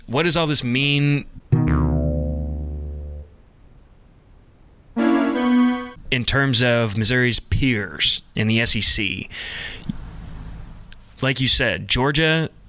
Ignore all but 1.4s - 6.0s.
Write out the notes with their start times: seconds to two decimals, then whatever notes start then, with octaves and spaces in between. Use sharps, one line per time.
1.52 B2 D#3
1.67 D2
4.96 A#3 C#4 D4 E4 C#5 F5
5.34 B3 B5 C#6 G6